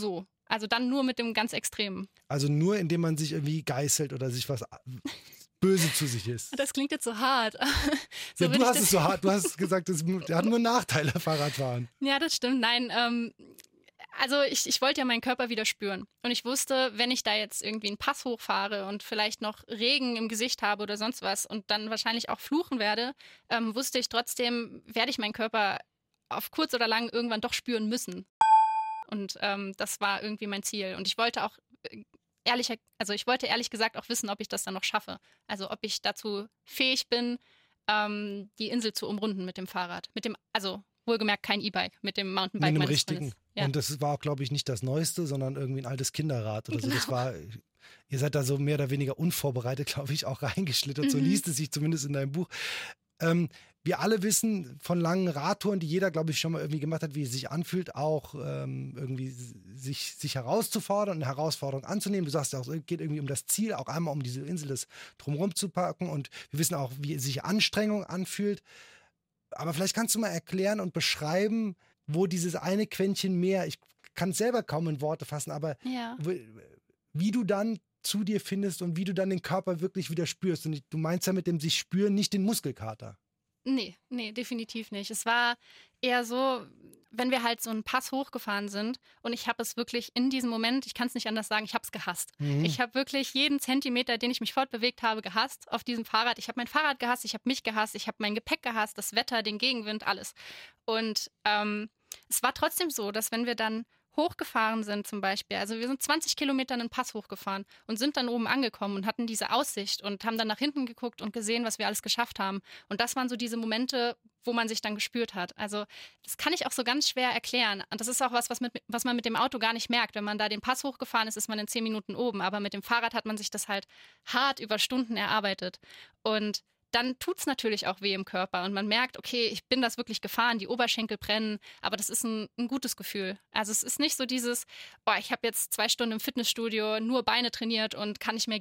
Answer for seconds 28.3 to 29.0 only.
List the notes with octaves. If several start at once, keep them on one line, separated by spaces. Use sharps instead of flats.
A5